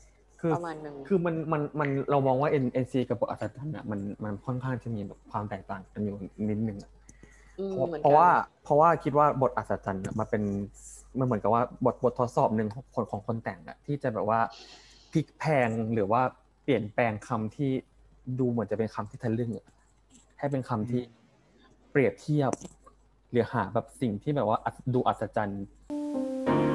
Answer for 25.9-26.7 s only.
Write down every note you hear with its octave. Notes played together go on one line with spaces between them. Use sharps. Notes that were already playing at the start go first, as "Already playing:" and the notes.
Already playing: D4
C4
D2 D3 F3 A#3 C4 D#4